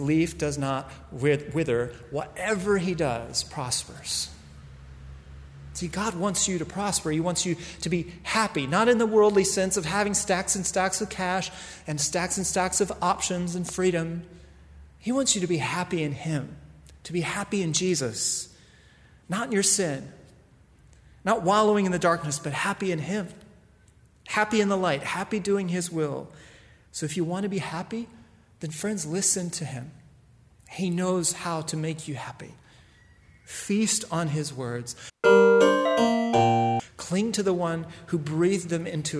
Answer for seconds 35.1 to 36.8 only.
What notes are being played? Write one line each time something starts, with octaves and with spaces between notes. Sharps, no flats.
G3 A#4
D4 C5
E5
A#3
A#2 G5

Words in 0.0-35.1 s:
leaf does not wither. Whatever he does prospers. See, God wants you to prosper. He wants you to be happy, not in the worldly sense of having stacks and stacks of cash and stacks and stacks of options and freedom. He wants you to be happy in Him, to be happy in Jesus, not in your sin, not wallowing in the darkness, but happy in Him, happy in the light, happy doing His will. So if you want to be happy, then friends, listen to Him. He knows how to make you happy. Feast on His words.